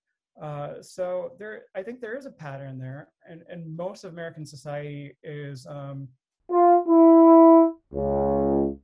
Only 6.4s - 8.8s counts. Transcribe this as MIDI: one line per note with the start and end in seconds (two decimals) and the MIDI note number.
6.51 6.76 65
6.87 7.65 64
7.94 8.69 37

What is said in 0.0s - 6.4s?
Uh, so there, I think there is a pattern there, and, and most of American society is um,